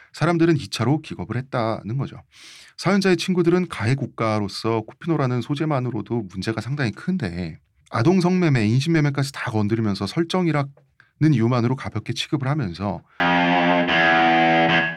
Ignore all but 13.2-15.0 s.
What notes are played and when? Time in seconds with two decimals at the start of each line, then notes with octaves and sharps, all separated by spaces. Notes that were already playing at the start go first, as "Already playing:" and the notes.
Already playing: F2
13.88 E2
14.69 E2